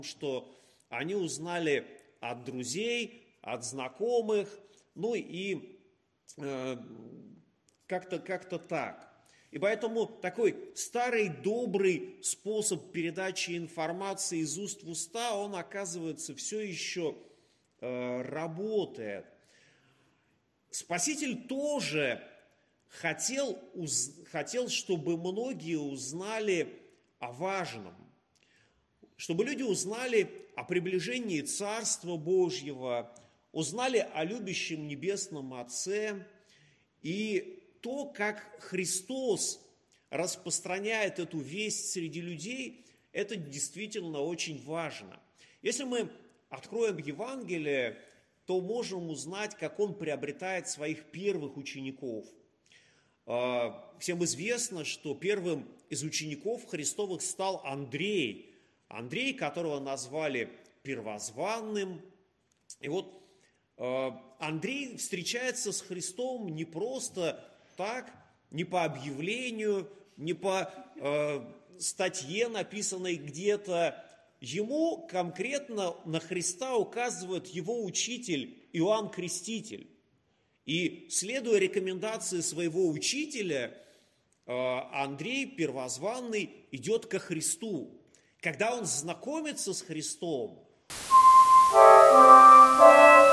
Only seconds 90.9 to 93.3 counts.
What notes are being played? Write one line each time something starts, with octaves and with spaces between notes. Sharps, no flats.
C6
G4 A4 C#5 D#5 E5
C4 D6
D4 C#5 E5 G5 C6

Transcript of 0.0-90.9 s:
что они узнали от друзей, от знакомых, ну и э, как-то как так. И поэтому такой старый добрый способ передачи информации из уст в уста, он оказывается все еще э, работает. Спаситель тоже хотел, уз, хотел, чтобы многие узнали о важном, чтобы люди узнали о приближении Царства Божьего, узнали о любящем Небесном Отце и то, как Христос распространяет эту весть среди людей, это действительно очень важно. Если мы откроем Евангелие, то можем узнать, как он приобретает своих первых учеников. А, всем известно, что первым из учеников Христовых стал Андрей. Андрей, которого назвали первозванным. И вот а, Андрей встречается с Христом не просто так, не по объявлению, не по э, статье, написанной где-то. Ему конкретно на Христа указывает его учитель Иоанн Креститель. И следуя рекомендации своего учителя, э, Андрей Первозванный идет ко Христу. Когда он знакомится с Христом,